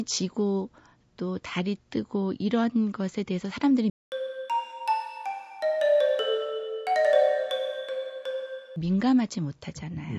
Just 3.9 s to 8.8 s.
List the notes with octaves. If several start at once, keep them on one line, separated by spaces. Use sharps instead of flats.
C5
A#5
A5
G5
D#5
D5
C5
A4
F#5
D#5
D5
C5
C5
C5
C5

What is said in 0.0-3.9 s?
지고 또 달이 뜨고 이런 것에 대해서 사람들이